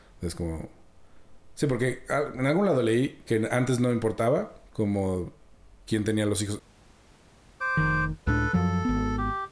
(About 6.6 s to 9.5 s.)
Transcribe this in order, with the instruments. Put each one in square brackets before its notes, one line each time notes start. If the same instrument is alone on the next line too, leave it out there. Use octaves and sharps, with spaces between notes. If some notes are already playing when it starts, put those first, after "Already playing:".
[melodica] C5 D6
[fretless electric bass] F1 D#3
[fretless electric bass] C#2 A2 D4 [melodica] A4 B4
[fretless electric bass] F#2 F3 F#3 [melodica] A4
[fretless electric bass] G#1 B3
[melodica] G4